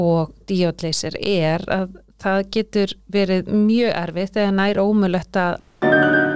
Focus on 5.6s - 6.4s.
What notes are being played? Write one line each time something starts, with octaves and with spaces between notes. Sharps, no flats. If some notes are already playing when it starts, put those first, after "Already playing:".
D3 F#3 A#3 D#4 A6
G6
F#6
G6